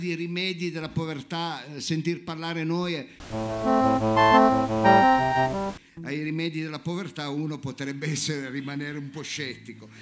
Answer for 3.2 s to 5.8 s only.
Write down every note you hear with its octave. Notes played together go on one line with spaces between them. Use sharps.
A2
A3
C4
A2
A2
A3 A5 C6
C4
A2
A2
G3 G5 A#5
C4
C3
C3
G3